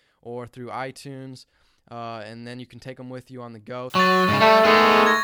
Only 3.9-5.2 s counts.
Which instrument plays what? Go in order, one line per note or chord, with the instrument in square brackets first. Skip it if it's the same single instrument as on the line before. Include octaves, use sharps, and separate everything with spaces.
[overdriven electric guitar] F#3 [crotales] C#6 A6
[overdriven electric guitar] G#2 C#3
[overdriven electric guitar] G3 [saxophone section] A3
[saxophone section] D#3 G#3 A3 [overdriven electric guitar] B3 G#4
[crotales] G#6 A#6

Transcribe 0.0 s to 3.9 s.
or through iTunes. Uh, and then you can take them with you on the go.